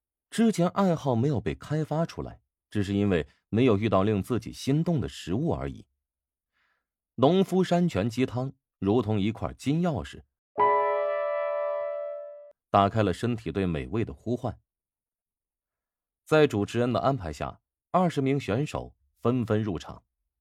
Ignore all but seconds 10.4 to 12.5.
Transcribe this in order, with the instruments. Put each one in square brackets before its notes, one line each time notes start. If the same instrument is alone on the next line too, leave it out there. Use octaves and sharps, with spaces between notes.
[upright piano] G#4 B5 [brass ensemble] D5 E5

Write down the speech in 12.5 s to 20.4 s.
打开了身体对美味的呼唤。在主持人的安排下，二十名选手纷纷入场。